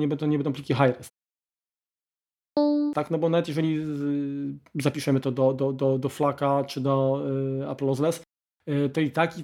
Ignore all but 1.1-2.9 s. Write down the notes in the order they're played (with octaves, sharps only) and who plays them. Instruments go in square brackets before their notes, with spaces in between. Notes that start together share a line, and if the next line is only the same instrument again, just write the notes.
[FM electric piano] D4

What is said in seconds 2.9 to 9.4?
tak? No bo nawet jeżeli zapiszemy to do, do, do, do Flaka czy do y, Apple Lossless, y, to i tak, i